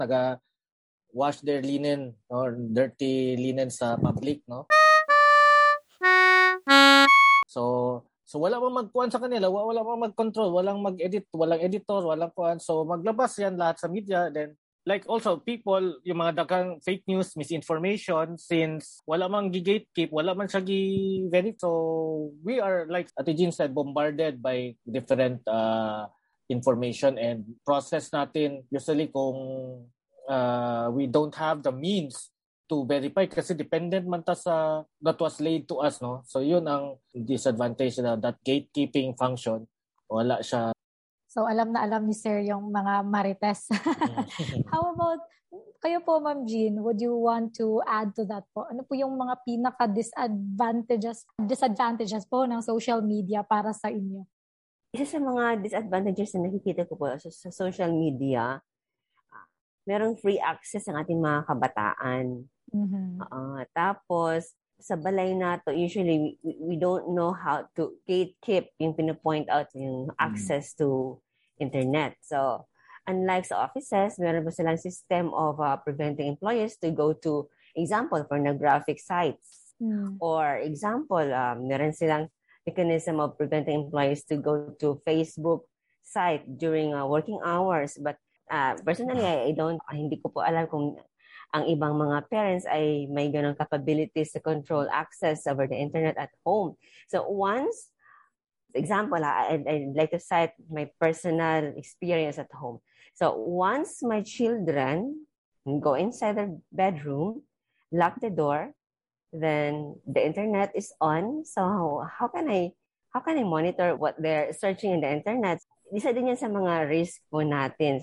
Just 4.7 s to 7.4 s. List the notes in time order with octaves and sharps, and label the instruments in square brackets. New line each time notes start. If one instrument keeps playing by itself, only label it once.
[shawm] D#5
D5
F#4
C#4
C#6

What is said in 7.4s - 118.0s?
So, so wala mang magkuan sa kanila, wala mang mag-control, walang mag-edit, walang editor, walang kuan. So, maglabas yan lahat sa media. Then, like also people, yung mga dagang fake news, misinformation, since wala mang gi-gatekeep, wala man siya gi-verify. So, we are, like Ate Jean said, bombarded by different uh, information and process natin usually kung uh, we don't have the means to verify kasi dependent man ta sa that was laid to us no so yun ang disadvantage na that gatekeeping function wala siya So alam na alam ni Sir yung mga marites. How about kayo po Ma'am Jean, would you want to add to that po? Ano po yung mga pinaka disadvantages disadvantages po ng social media para sa inyo? Isa sa mga disadvantages na nakikita ko po sa, sa social media, uh, merong free access ang ating mga kabataan Mm-hmm. Uh, tapos, sa balay na to, usually, we, we don't know how to gatekeep yung pinapoint out yung mm-hmm. access to internet. So, unlike sa offices, meron ba silang system of uh, preventing employees to go to, example, pornographic sites. Mm. Or example, um, meron silang mechanism of preventing employees to go to Facebook site during uh, working hours. But uh, personally, I, I don't, hindi ko po alam kung ang ibang mga parents ay may ganong capabilities to control access over the internet at home. So once, example, I'd, I'd like to cite my personal experience at home. So once my children go inside their bedroom, lock the door, then the internet is on. So how, how can I how can I monitor what they're searching in the internet? Isa din yan sa mga risk po natin.